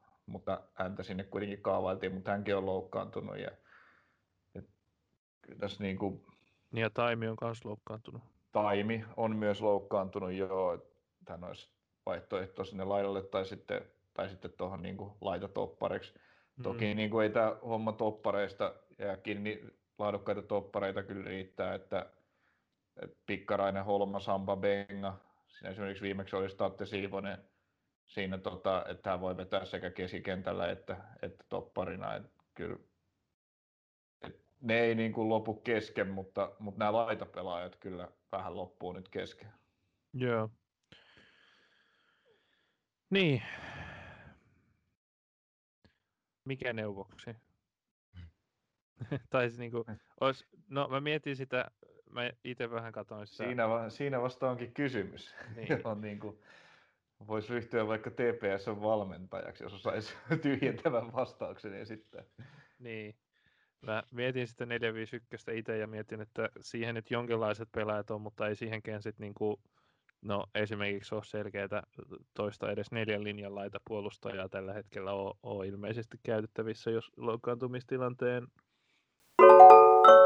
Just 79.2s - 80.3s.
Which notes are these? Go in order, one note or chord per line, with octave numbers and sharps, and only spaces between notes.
F#4 A4 C#5 B5
A5
F#5
A4 A5
E6
C#5 C#6